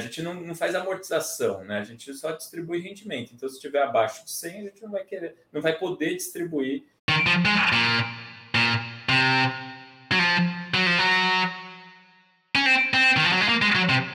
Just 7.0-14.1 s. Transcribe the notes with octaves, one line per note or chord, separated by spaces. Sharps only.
D#3
F3
G#3
A#2
A#2
C3
F#3
F3
F#3
F3
F#3
C#4
C4
C4
D#3
F3
F#3
G#3
A#3
G#3
F#3
C3